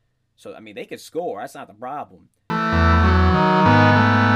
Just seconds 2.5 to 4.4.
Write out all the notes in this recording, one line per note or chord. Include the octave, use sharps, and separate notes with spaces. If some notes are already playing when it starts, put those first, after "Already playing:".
Already playing: E3 A3
E2
F#3
D#3
G#2 B3
A3